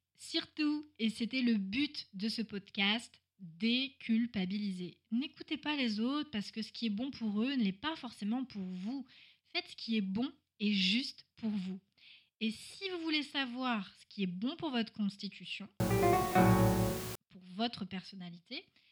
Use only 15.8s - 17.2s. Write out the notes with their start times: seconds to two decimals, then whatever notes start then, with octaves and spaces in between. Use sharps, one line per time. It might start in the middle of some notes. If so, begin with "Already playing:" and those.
Already playing: A#1 A2 F#3
15.91 G4
16.03 F4
16.13 F#4
16.35 A#1 A2 F#3 F#4